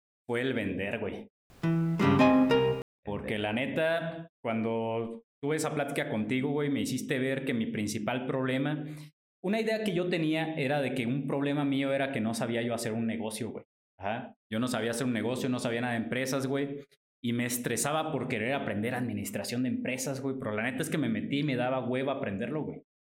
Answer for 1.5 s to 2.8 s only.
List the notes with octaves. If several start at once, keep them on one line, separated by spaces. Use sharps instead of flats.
E3
G2 C#3 G3 G#3
C4 D#5 G#5
C2 A#4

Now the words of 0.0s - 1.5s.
fue el vender, güey.